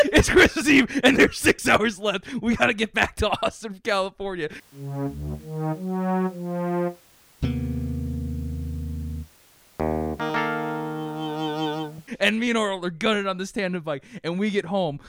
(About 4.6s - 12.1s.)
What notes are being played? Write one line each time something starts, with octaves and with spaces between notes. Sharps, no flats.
C#3
D2
D#3
F#3
F3
D#2 C3 A#3 B3
D#2
D#3 A#3
A#3 A4 F5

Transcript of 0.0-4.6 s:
It's Christmas Eve, and there's six hours left. We gotta get back to Austin, California.